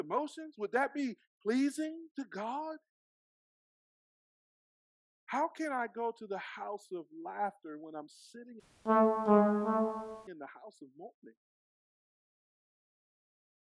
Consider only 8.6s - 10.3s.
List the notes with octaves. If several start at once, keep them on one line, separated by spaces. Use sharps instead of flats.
A3
G#3
A3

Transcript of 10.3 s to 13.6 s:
in the house of mourning?